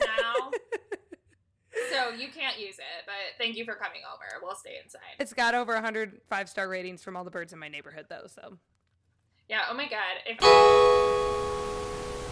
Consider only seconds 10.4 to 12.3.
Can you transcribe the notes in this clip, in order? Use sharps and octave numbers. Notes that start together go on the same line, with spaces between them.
F#4 G#4 B4 E5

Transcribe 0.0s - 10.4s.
now. so you can't use it, but thank you for coming over. We'll stay inside. It's got over 100 five star ratings from all the birds in my neighborhood, though. So Yeah, oh my god. If